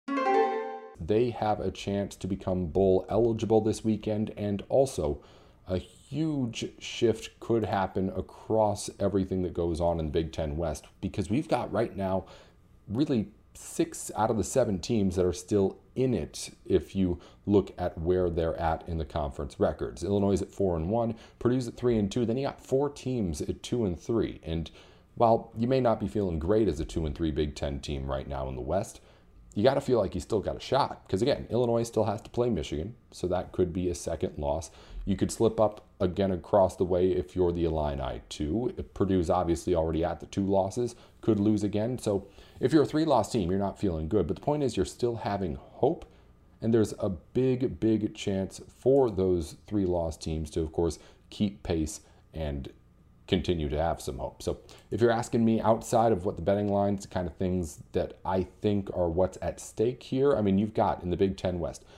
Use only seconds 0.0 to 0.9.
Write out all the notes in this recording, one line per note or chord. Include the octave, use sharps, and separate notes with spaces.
C#4
C5
G4
A4
C5